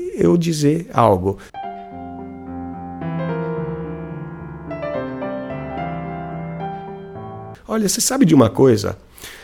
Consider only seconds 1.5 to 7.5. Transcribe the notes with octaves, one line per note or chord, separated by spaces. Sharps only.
G5
G3 F5
F2
G3
F2
F2
E3
C5
F3 A#4
D2
D3
D2
D2
D3 E5
D5
C3 C5
G3 D5
D2 E5
G5
E3 F5
G3
E3
G3 G5
G3
A2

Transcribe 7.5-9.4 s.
Olha, você sabe de uma coisa?